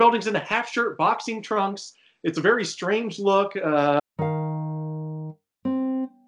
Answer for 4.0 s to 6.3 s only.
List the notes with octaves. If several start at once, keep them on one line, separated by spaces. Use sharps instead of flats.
D#3 F5
C4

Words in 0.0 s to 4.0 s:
Belding's in a half shirt, boxing trunks. It's a very strange look.